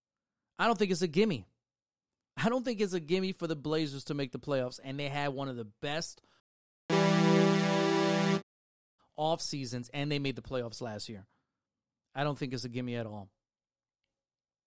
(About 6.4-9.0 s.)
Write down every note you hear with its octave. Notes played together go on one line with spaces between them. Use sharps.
E3 G3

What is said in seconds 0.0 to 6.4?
I don't think it's a gimme. I don't think it's a gimme for the Blazers to make the playoffs. And they had one of the best